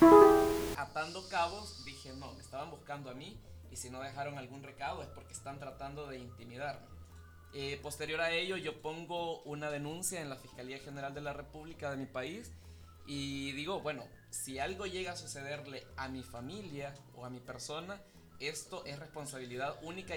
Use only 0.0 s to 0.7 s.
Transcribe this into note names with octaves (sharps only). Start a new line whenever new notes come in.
E4
G#4
G4